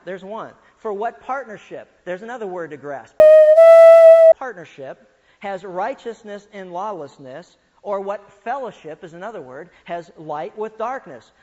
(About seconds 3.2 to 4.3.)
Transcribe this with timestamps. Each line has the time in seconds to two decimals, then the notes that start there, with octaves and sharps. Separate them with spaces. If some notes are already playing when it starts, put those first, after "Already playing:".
Already playing: D#5
3.56 E5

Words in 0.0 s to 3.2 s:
There's one. For what partnership? There's another word to grasp.